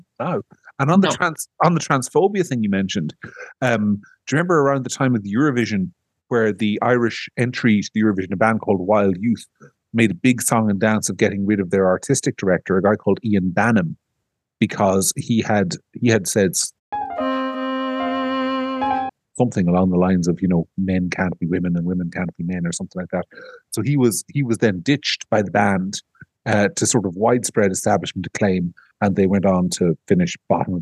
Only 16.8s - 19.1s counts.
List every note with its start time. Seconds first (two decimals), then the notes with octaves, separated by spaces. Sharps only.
16.92 G#5
17.01 G5
17.10 F5
17.18 C4 D#5
17.59 C4
18.00 F5
18.81 G#5
18.91 G5